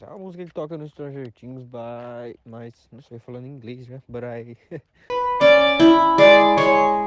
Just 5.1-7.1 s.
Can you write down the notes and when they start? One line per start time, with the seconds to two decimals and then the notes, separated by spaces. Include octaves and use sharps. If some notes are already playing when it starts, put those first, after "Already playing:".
Already playing: B4
5.40 C#4 D5
5.80 E4
6.18 G#3 D5
6.57 G#3 C#5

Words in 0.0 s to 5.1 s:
É uma música que toca no Stranger Things, by, mas não sei falando inglês, né? But I,